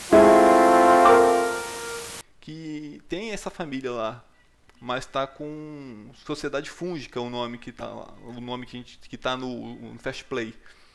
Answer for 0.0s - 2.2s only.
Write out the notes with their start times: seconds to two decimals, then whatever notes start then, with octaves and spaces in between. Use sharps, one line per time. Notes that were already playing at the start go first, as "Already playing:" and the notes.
0.12 G#3 A3 C4 E4 F4 G#4
1.05 A#4 D6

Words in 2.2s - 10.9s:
que tem essa família lá, mas está com Sociedade Fúngica o nome que tá o nome que a gente que tá no, no Fast Play.